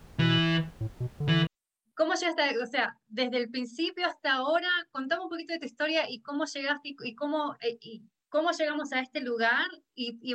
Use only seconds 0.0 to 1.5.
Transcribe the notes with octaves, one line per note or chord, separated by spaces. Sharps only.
B2 E3
A2
B2
D3
E3